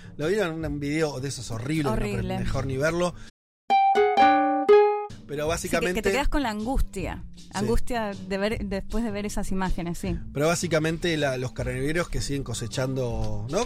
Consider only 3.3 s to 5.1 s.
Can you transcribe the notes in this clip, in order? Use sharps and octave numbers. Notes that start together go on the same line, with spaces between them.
G5
G#4 F#5
D4 C#5 G5
G#4 G#5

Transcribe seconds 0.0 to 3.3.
¿Lo vieron? Un, un video de esos horribles. no, Horrible. mejor ni verlo.